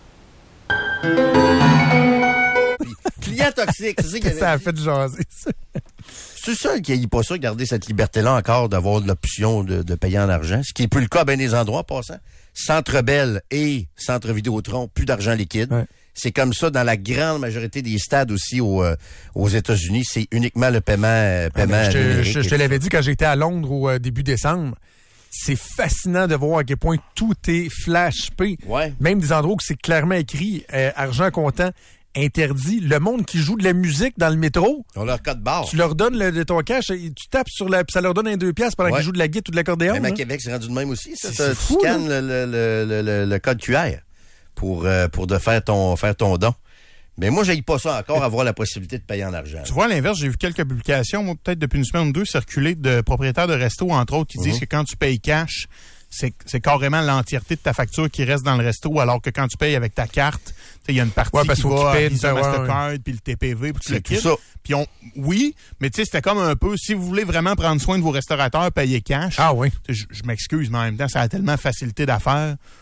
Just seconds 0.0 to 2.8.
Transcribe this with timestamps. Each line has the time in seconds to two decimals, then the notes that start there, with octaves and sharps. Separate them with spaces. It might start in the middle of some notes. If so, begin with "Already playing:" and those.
0.70 G6
1.03 E3
1.17 C4
1.34 F2
1.61 D#2
1.79 C#7
1.91 B3
2.22 F#5
2.55 B4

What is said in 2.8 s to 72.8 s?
Puis, client toxique, c'est ça qu'il Ça a fait jaser, ça? C'est ça qu'il n'est pas de garder cette liberté-là encore d'avoir l'option de, de payer en argent, ce qui est plus le cas à bien des endroits en passant. Centre Bell et Centre Vidéotron, plus d'argent liquide. Ouais. C'est comme ça dans la grande majorité des stades aussi au, euh, aux États-Unis. C'est uniquement le paiement, euh, Ah, paiement je, te- numérique. je- je te l'avais dit quand j'étais à Londres au euh, début décembre. C'est fascinant de voir à quel point tout est flash pay. Ouais. Même des endroits où c'est clairement écrit euh, argent comptant interdit. Le monde qui joue de la musique dans le métro, On leur code barre. tu leur donnes le, de ton cash, et tu tapes sur la, puis ça leur donne un deux piastres pendant Ouais. qu'ils jouent de la guitare ou de l'accordéon. Même à là. Québec, c'est rendu de même aussi. Ça, tu fou, scannes le, le, le, le- le- le code QR pour, euh, pour de faire ton, faire ton don. Mais moi, j'ai pas ça encore, avoir la possibilité de payer en argent. Tu vois, à l'inverse, j'ai vu quelques publications, moi, peut-être depuis une semaine ou deux, circuler de propriétaires de restos, entre autres, qui Mhm. disent que quand tu payes cash, c'est c'est carrément l'entièreté de ta facture qui reste dans le resto, alors que quand tu payes avec ta carte, tu sais, il y a une partie Ouais, parce qui va paye Mastercard, puis le TPV, puis le kit. Puis on, oui, mais tu sais, c'était comme un peu, si vous voulez vraiment prendre soin de vos restaurateurs, payer cash. Ah oui. Je m'excuse, mais en même temps, ça a tellement facilité d'affaires